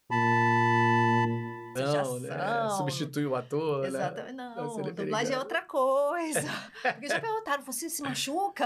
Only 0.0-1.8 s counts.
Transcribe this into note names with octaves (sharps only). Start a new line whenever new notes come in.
A#2 A5 B5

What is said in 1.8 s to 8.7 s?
De ação. Né? Substitui o ator, Exatamente. né? Não, é dublagem é outra coisa. Porque já perguntaram, você se machuca?